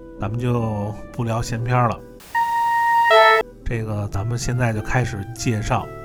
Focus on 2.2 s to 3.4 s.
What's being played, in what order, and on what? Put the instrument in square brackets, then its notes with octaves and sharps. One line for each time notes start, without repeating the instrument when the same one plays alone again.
[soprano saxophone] A#5
[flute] A4 [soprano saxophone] E5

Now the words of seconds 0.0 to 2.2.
咱们就不聊闲篇了。